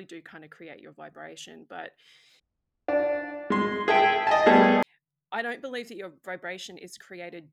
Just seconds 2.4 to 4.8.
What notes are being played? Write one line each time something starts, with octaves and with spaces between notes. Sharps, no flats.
D4
G#3 C6
G#4 A4 E5 G5
D#5 G#5 A5
G3 A3 B3 G#4 A4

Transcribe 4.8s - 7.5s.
i don't believe that your vibration is created